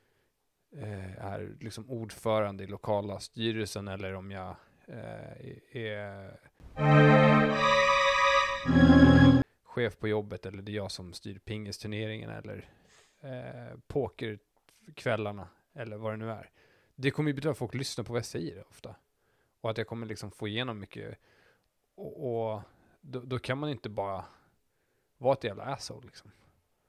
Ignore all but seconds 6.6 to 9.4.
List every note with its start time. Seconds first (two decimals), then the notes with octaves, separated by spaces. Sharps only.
6.74 D3 A3 A4 C5 D#5 G5
7.47 C#5 B5 D6 D#6 A#6 B6
8.63 E2 B2 C4 C#4 G#6